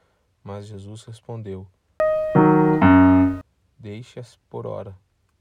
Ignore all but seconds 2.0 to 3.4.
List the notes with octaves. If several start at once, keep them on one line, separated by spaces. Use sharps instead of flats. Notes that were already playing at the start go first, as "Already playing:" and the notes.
Already playing: D#5
D#3 F#3
F#2